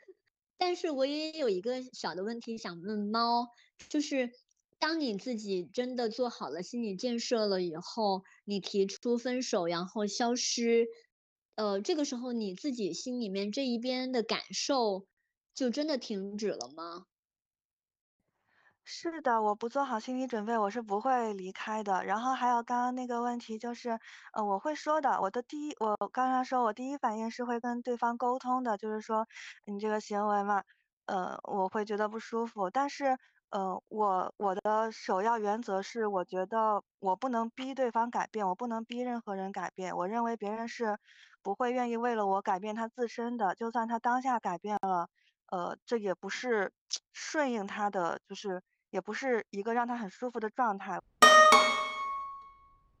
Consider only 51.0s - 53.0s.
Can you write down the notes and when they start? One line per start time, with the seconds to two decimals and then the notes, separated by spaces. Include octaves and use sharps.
51.22 D#5
51.52 C#6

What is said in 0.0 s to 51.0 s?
但是我也有一个小的问题想问猫，就是当你自己真的做好了心理建设了以后，你提出分手，然后消失，呃，这个时候你自己心里面这一边的感受就真的停止了吗？是的，我不做好心理准备，我是不会离开的。然后还有刚刚那个问题就是，呃，我会说的，我的第一我刚刚说我第一反应是会跟对方沟通的，就是说你这个行为嘛，呃，我会觉得不舒服。但是，呃，我我的首要原则是，我觉得我不能逼对方改变，我不能逼任何人改变。我认为别人是不会愿意为了我改变他自身的，就算他当下改变了，呃，这也不是顺应他的，就是也不是一个让他很舒服的状态。